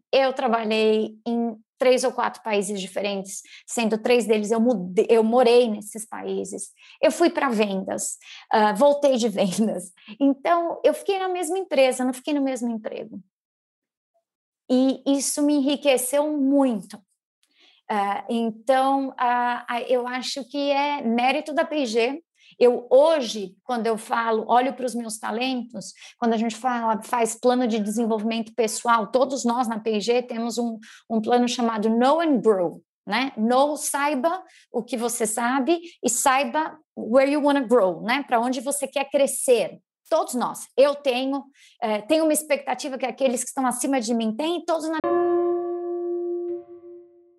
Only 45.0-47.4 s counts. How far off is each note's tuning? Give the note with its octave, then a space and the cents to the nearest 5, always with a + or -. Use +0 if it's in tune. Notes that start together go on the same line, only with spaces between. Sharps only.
F4 +0 D5 -45